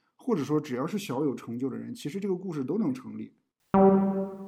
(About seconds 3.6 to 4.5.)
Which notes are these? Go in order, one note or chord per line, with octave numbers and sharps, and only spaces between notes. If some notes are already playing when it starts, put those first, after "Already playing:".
G3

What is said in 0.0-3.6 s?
或者说，只要是小有成就的人，其实这个故事都能成立。